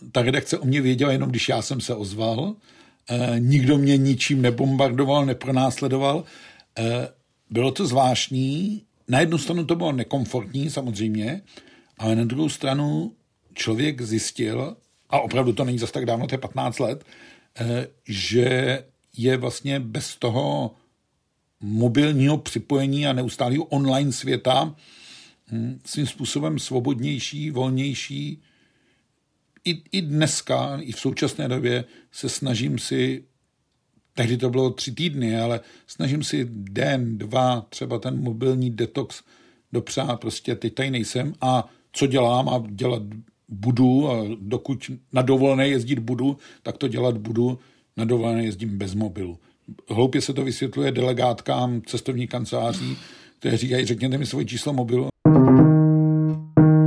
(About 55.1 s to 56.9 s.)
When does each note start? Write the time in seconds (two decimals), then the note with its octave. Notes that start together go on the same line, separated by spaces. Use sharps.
55.25 D#3
55.36 C3
55.48 C3
55.59 D#3
56.57 D#3